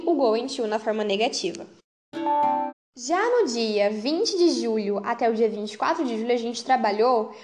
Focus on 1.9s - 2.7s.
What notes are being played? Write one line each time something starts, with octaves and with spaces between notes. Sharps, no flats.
D4 E4 C#5
A5
C4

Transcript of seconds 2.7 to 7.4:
Já no dia 20 de julho até o dia 24 de julho a gente trabalhou